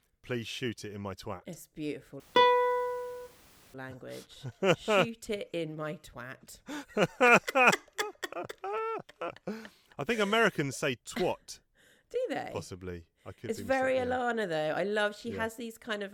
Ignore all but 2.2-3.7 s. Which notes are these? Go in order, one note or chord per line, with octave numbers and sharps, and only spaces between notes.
B4